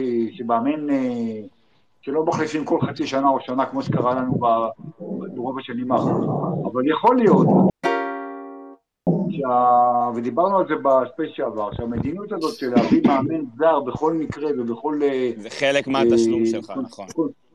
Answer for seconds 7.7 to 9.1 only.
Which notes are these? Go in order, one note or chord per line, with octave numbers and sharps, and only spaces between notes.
C#4 F4 G4 A#4